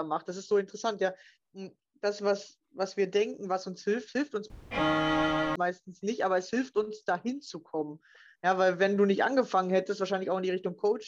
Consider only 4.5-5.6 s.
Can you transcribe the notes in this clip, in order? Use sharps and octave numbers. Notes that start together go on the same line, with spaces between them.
D#3 C#4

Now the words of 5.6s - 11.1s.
meistens nicht, aber es hilft uns, dahin zu kommen. Ja, weil wenn du nicht angefangen hättest, wahrscheinlich auch in die Richtung Coach